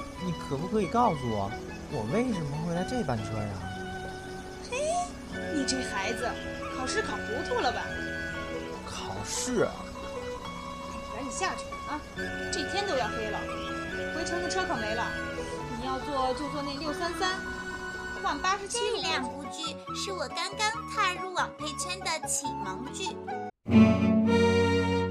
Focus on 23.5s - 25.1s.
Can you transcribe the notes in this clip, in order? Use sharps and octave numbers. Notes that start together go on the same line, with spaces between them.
F#2 A#2 A3
F#2 A#4